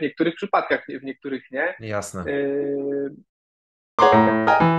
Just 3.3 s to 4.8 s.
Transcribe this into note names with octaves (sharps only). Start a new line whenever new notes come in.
G#4 C#5 F#5 A#5 C6 D6
A2 A#5
A2
D#5 G5 G#5 A#5 D#6 F6
E3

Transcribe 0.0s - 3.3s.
w niektórych przypadkach, w niektórych nie. Jasne. Y,